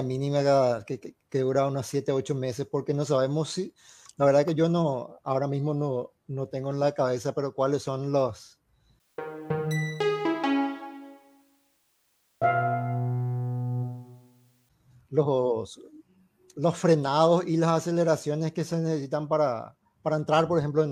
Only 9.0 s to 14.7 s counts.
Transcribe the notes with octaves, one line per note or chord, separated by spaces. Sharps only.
D#3
D#3
B6
G#4
E4
C#4
B2 E5 F5